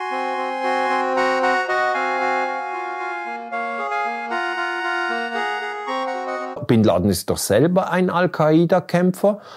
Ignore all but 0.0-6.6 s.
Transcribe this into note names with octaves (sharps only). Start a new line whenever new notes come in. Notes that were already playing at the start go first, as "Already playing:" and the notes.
Already playing: F#4 G#5 C6
C4
C4
F#4
C4
F#4 F#5 A#5
F#4 F#5 A#5
F#4 D#5 F#5
C4 F5 G#5
F#4
F#4
F4
F4
A#3
A#3 C#5 F5
G#4
F5 G#5
A#3
F4 F#5 A#5
F4
F4
A#3
G#4
G#4
C4 A#5 C#6
F#5 A#5
F#4
D#5 F#5
C4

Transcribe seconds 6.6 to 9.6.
Bin Laden ist doch selber ein Al-Qaida-Kämpfer.